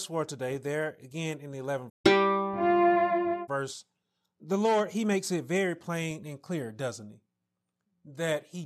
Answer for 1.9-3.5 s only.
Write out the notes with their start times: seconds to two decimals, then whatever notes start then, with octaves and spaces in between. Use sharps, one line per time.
2.06 G3 G4
2.57 F4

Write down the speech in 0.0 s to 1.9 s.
for today, there again in the 11th